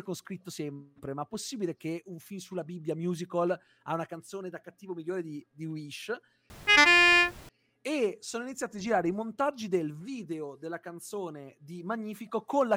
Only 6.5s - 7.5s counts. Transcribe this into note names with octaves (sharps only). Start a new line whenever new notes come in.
G#4
D4
F4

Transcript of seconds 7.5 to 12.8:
e sono iniziati a girare i montaggi del video della canzone di Magnifico con la